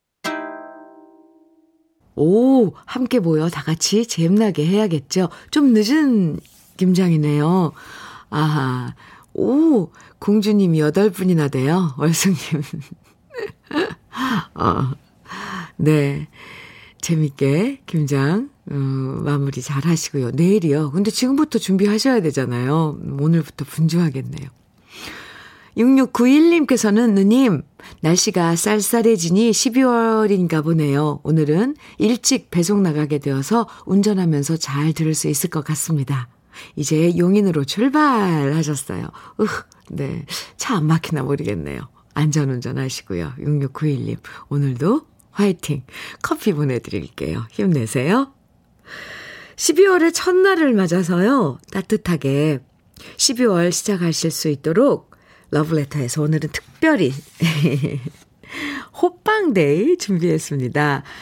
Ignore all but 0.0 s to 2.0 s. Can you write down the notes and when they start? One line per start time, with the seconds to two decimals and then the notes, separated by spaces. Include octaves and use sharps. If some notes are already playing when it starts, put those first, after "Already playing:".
0.24 D#4 E4 G4 C5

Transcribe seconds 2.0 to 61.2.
오, 함께 모여 다 같이 재밌나게 해야겠죠? 좀 늦은 김장이네요. 아하, 오, 공주님 여덟 분이나 돼요. 월숙님. 어, 네. 재밌게 김장 어, 마무리 잘 하시고요. 내일이요. 근데 지금부터 준비하셔야 되잖아요. 오늘부터 분주하겠네요. 6691님께서는 누님, 날씨가 쌀쌀해지니 12월인가 보네요. 오늘은 일찍 배송 나가게 되어서 운전하면서 잘 들을 수 있을 것 같습니다. 이제 용인으로 출발하셨어요. 으, 네. 차 안 막히나 모르겠네요. 안전운전 하시고요. 6691님, 오늘도 화이팅! 커피 보내드릴게요. 힘내세요. 12월의 첫날을 맞아서요, 따뜻하게 12월 시작하실 수 있도록 러브레터에서 오늘은 특별히 호빵데이 준비했습니다.